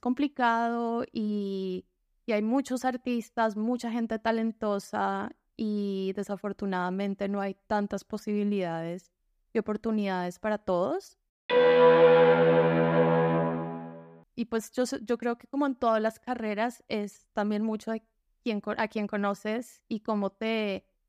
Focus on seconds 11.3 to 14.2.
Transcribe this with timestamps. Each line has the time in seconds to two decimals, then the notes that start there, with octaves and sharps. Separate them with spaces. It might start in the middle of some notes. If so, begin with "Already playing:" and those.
11.51 E2 B4